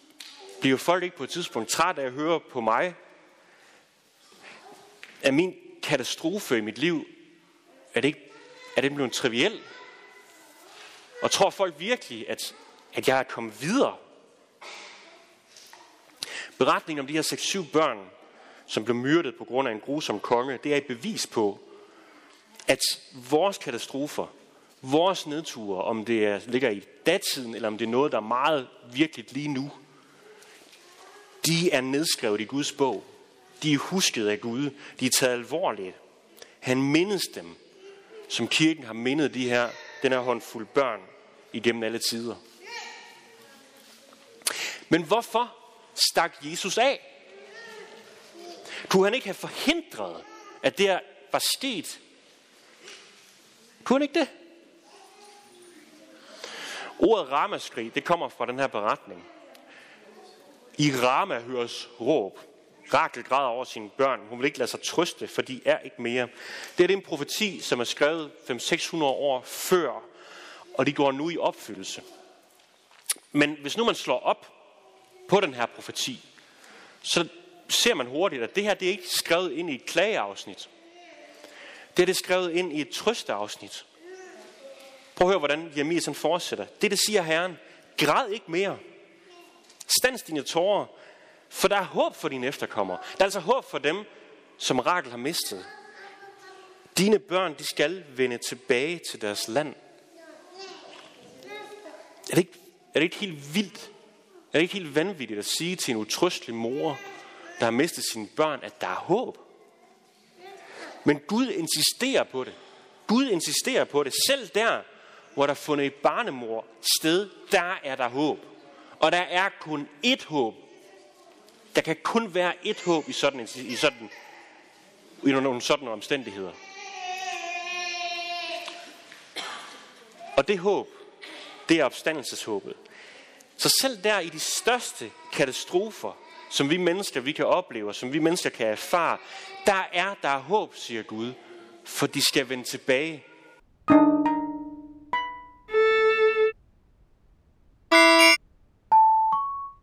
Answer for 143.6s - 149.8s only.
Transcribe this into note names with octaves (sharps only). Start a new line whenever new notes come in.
D4 D#4 D#6
A#5
B5
A4
E4 D6 F#6 C7
C#7 D7 F7
A5
C#6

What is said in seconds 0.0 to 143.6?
bliver folk ikke på et tidspunkt træt af at høre på mig? Er min katastrofe i mit liv, er det, ikke, er det blevet triviel? Og tror folk virkelig, at, at jeg er kommet videre? Beretningen om de her 6-7 børn, som blev myrdet på grund af en grusom konge, det er et bevis på, at vores katastrofer, vores nedture, om det er, ligger i datiden, eller om det er noget, der er meget virkeligt lige nu, de er nedskrevet i Guds bog. De er husket af Gud. De er taget alvorligt. Han mindes dem, som kirken har mindet de her, den her håndfuld børn igennem alle tider. Men hvorfor stak Jesus af? Kunne han ikke have forhindret, at det var sket? Kunne han ikke det? Ordet ramaskrig, det kommer fra den her beretning. I Rama høres råb. Rakel græder over sine børn. Hun vil ikke lade sig trøste, for de er ikke mere. Det er en profeti, som er skrevet 500-600 år før, og de går nu i opfyldelse. Men hvis nu man slår op på den her profeti, så ser man hurtigt, at det her det er ikke skrevet ind i et klageafsnit. Det er det skrevet ind i et trøsteafsnit. Prøv at høre, hvordan Jeremias fortsætter. Det, det siger Herren. Græd ikke mere. Stands dine tårer, for der er håb for dine efterkommere. Der er altså håb for dem, som Rakel har mistet. Dine børn, de skal vende tilbage til deres land. Er det ikke, er det ikke helt vildt? Er det ikke helt vanvittigt at sige til en utrystelig mor, der har mistet sine børn, at der er håb? Men Gud insisterer på det. Gud insisterer på det. Selv der, hvor der er fundet et barnemor sted, der er der håb. Og der er kun ét håb. Der kan kun være et håb i sådan, i sådan, i nogle sådan omstændigheder. Og det håb, det er opstandelseshåbet. Så selv der i de største katastrofer, som vi mennesker vi kan opleve, som vi mennesker kan erfare, der er der er håb, siger Gud, for de skal vende tilbage